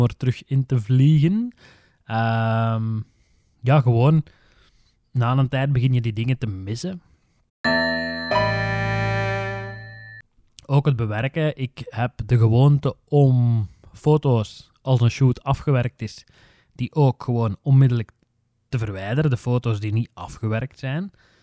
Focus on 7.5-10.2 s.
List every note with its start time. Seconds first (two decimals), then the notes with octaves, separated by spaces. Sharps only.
7.64 E2 E5 A6 A#6
8.31 A1 G3 D#5 B5